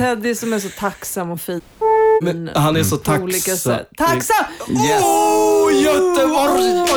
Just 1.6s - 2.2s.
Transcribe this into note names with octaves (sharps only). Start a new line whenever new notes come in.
A4